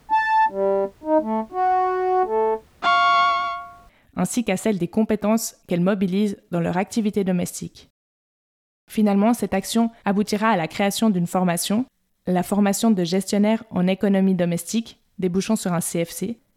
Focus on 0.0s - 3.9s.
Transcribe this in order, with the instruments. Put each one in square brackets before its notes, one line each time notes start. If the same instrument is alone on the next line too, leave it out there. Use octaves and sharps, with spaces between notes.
[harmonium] A5
G3
D#4
A3
F#4
A3
[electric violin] F5 C#6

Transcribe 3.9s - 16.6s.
ainsi qu'à celle des compétences qu'elles mobilisent dans leur activité domestique. Finalement, cette action aboutira à la création d'une formation, la formation de gestionnaire en économie domestique, débouchant sur un CFC.